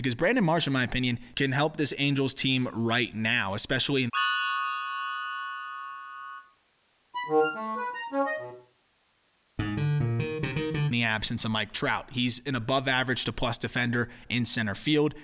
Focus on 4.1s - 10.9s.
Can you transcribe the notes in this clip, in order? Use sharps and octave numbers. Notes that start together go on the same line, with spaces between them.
C#6 D#6 F#6 G#6 A6 F#7
B5
D#3
F6
A3
B4
A#5
C#4
D#5
B2
G#2
D3
A#2
D#3
C3
D#3
D3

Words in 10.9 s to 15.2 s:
the absence of Mike Trout. He's an above average to plus defender in center field.